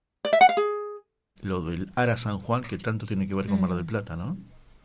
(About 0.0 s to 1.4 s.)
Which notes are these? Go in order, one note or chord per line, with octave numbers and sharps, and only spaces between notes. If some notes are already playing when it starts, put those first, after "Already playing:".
D5
E5
F#5
F5
G#4